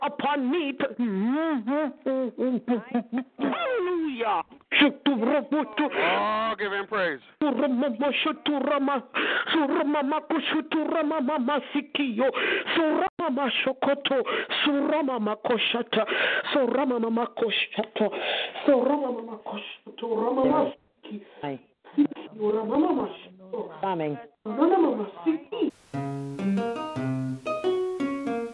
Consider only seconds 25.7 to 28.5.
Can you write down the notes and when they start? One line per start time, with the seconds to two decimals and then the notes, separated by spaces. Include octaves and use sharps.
25.94 C#3
26.39 G3
26.57 A#3
26.76 D#4
26.96 C3
27.47 D#5
27.64 F#4
28.00 C#4
28.27 A#3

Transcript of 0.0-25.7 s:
upon me to. Hallelujah. Oh, give him praise. Surama shokoto, surama makoshata, surama makoshata, surama makoshato, rama masiki, urama mashato, Coming. rama masiki,